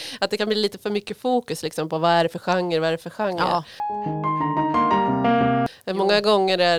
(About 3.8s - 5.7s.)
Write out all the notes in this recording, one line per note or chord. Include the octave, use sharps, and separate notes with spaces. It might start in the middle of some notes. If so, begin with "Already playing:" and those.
Already playing: G#5
G#3
D#3
D#4 C6
D3 A#5
D#4 A#5
A#3 C6
G3 A#5
C3
A#3
C3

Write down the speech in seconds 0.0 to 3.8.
att det kan bli lite för mycket fokus liksom, på vad är det för genre, vad är det för genre. Ja,